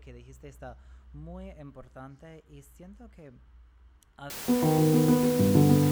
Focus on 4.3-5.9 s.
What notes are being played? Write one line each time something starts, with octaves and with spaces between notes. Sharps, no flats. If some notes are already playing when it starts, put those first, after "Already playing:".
B3
D#3
D#3
B3
B3
B3
G2
D3
B3